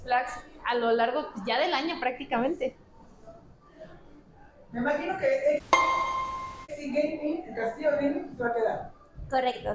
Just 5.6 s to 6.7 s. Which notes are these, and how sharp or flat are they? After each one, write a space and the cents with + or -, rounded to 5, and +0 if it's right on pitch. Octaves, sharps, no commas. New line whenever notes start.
C6 +10